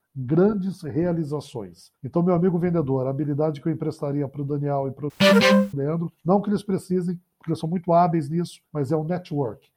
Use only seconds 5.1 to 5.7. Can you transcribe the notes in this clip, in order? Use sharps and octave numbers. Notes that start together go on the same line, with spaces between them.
G3 D5
A#4
G3 C5